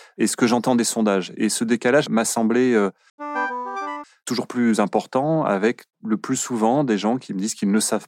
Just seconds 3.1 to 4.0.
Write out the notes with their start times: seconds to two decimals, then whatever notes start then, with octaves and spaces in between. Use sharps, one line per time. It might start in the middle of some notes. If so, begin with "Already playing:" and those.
3.19 D4
3.35 B3 G5
3.49 B3
3.65 G4
3.76 D6
3.81 D4
3.87 B5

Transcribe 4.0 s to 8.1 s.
toujours plus important avec le plus souvent des gens qui me disent qu'ils ne savent